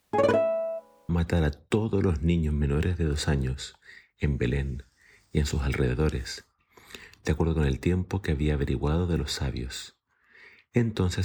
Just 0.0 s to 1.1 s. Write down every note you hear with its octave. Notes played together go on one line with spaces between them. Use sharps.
G#4
C#5
D5
B4
E5